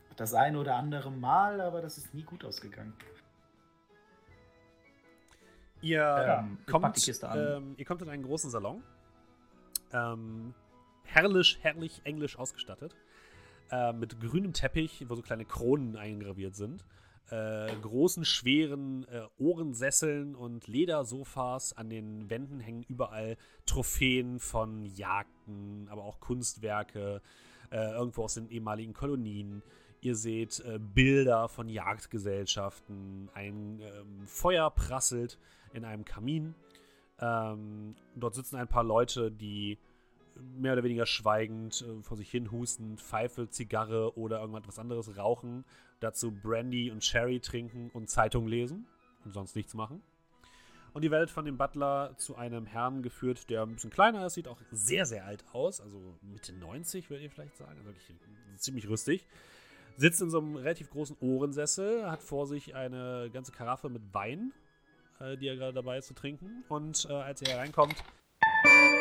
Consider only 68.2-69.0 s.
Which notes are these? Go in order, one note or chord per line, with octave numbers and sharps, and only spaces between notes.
A5
D4 B4 C#5 D7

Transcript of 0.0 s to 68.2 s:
Das eine oder andere Mal, aber das ist nie gut ausgegangen. Ihr, Ähm, kommt, die Kiste an. ähm, ihr kommt in einen großen Salon. Ähm, herrlich, herrlich englisch ausgestattet. Äh, mit grünem Teppich, wo so kleine Kronen eingraviert sind. Äh, großen, schweren äh, Ohrensesseln und Ledersofas. An den Wänden hängen überall Trophäen von Jagden, aber auch Kunstwerke, äh, irgendwo aus den ehemaligen Kolonien. Ihr seht äh, Bilder von Jagdgesellschaften. Ein ähm, Feuer prasselt in einem Kamin. Ähm, dort sitzen ein paar Leute, die mehr oder weniger schweigend äh, vor sich hin husten, Pfeife, Zigarre oder irgendwas anderes rauchen, dazu Brandy und Sherry trinken und Zeitung lesen und sonst nichts machen. Und ihr werdet von dem Butler zu einem Herrn geführt, der ein bisschen kleiner ist, sieht auch sehr, sehr alt aus, also Mitte 90, würdet ihr vielleicht sagen, also wirklich ziemlich rüstig. Sitzt in so einem relativ großen Ohrensessel, hat vor sich eine ganze Karaffe mit Wein, äh, die er gerade dabei ist zu trinken. Und äh, als er hereinkommt,